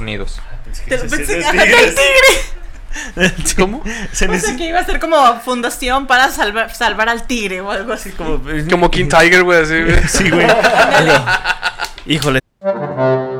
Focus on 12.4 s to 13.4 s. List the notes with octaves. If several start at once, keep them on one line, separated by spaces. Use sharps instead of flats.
G3
A#2
D3
F#2
C3